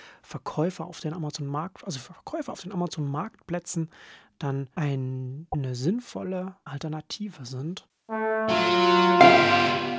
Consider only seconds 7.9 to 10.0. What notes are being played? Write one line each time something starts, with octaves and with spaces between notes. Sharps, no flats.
A3
F#3 F4
B3 G4 F5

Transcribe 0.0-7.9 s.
Verkäufer auf den Amazon-Markt, also für Verkäufer auf den Amazon-Marktplätzen dann eine sinnvolle Alternative sind.